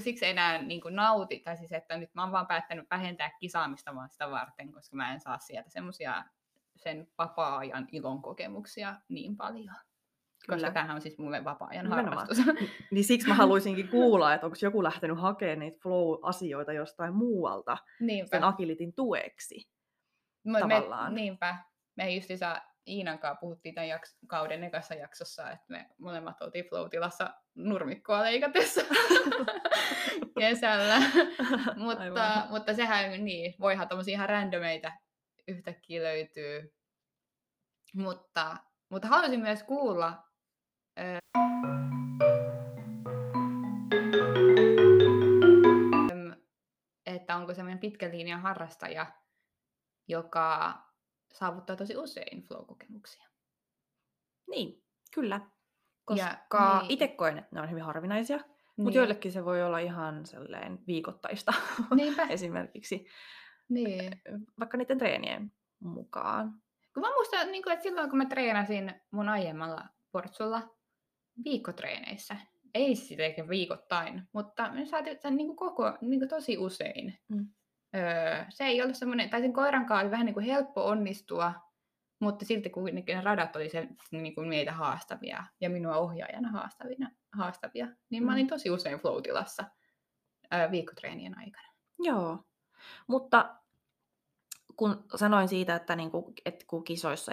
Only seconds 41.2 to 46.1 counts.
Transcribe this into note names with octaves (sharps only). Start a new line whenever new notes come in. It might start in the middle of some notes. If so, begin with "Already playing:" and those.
B3 F5
C#3
B3
B2 D5
B2
A3
B2
B3
G#3
A3 G#4
G#4
B2
F#4
A3
A4
G#2 F#4
G#4
B3
F#4
B3
F4
B3 G#4
B3 D4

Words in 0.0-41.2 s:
siksi enää niinku nauti, tai siis että nyt mä oon vaan päättänyt vähentää kisaamista vaan sitä varten, koska mä en saa sieltä semmosia sen vapaa-ajan ilon kokemuksia niin paljon. koska Kyllä. tämähän on siis mulle vapaa-ajan Nimenomaan. harrastus. Niin siksi mä haluaisinkin kuulla, että onko joku lähtenyt hakemaan niitä flow-asioita jostain muualta Niinpä. sen agilitin tueksi. Me, tavallaan. Me, niinpä. Me justiinsa Iinan kanssa puhuttiin tämän jaks- kauden ekassa jaksossa, että me molemmat oltiin flow-tilassa nurmikkoa leikatessa kesällä. mutta, Aivan. mutta sehän niin, voihan tommosia ihan randomeita yhtäkkiä löytyy. Mutta, mutta haluaisin myös kuulla,